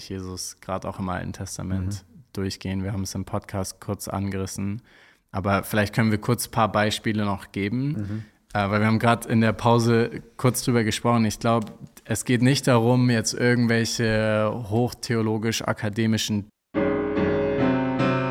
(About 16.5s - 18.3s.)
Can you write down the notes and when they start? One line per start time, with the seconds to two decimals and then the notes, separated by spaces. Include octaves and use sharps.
16.74 G#1 F#2 D#3 G#3 C#4
17.15 G#1 F#2 D#3 G#3 C#4
17.58 C3 F#3 C4
17.99 C3 F#3 C4